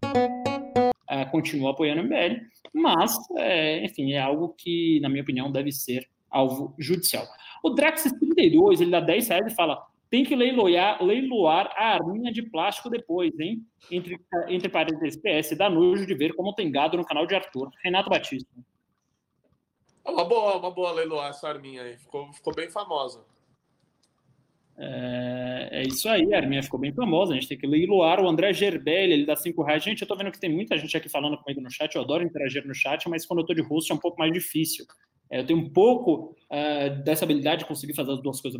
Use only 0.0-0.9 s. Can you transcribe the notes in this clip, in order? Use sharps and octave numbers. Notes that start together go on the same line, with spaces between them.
C#4
B3
C#4
B3